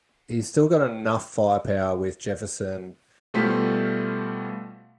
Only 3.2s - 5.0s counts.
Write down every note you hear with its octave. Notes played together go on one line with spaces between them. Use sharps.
B2 G3 A3 F4 C5 B6